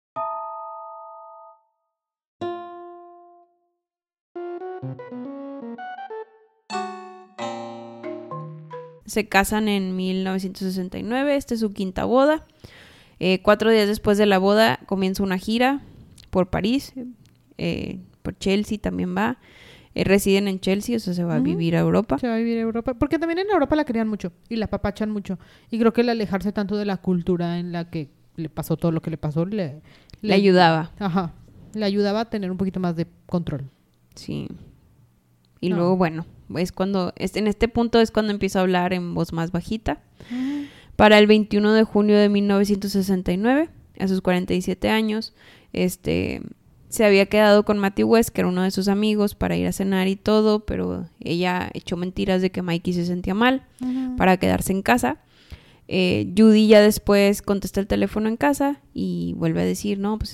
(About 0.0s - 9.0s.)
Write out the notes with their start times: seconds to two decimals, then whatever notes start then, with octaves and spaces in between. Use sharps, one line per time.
0.16 E5 A5 A#5 D#6
2.41 F4
4.36 F4
4.61 F#4
4.82 C3
4.99 B4
5.11 B3
5.25 C#4
5.62 A#3
5.78 F#5
5.98 G5
6.10 A4
6.70 G#3 F#4 G4 A5 D6
7.39 A#2 C4 D5 G#5
8.04 D#4 F4 D#5
8.31 D#3
8.71 B4 B5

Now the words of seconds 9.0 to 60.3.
Se casan en 1969. Esta es su quinta boda. Eh, cuatro días después de la boda comienza una gira por París, eh, por Chelsea también va. Eh, residen en Chelsea, o sea, se va a vivir a Europa. Se va a vivir a Europa. Porque también en Europa la querían mucho y la papachan mucho. Y creo que el alejarse tanto de la cultura en la que le pasó todo lo que le pasó, le, Le ayudaba, Ajá. Le ayudaba a tener un poquito más de control. sí. Y No. luego, bueno, es cuando, es, en este punto es cuando empieza a hablar en voz más bajita. Para el 21 de junio de 1969, a sus 47 años, este, se había quedado con Matthew West, que era uno de sus amigos, para ir a cenar y todo, pero ella echó mentiras de que Mikey se sentía mal para quedarse en casa. Eh, Judy ya después contesta el teléfono en casa y vuelve a decir, no, pues